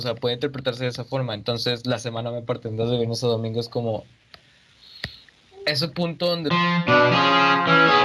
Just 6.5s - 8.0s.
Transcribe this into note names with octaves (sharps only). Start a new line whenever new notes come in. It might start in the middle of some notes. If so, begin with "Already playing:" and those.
F3
B2 D4
F3 C#4 G#4
E3 C#4
B3 G#4 C#5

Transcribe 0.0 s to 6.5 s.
sea, puede interpretarse de esa forma. Entonces, la semana me parte en dos de viernes a domingo es como... Ese punto donde